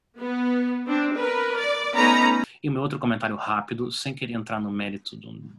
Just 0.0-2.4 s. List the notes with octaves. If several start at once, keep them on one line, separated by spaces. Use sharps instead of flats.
B3
C4 D4
A#4 B4
D5
A3 B3 C#4 D#4 A#5 B5